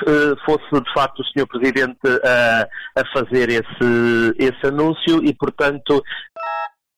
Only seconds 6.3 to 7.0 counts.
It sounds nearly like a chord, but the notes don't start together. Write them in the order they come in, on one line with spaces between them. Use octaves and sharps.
E5 E6 A#5 G#5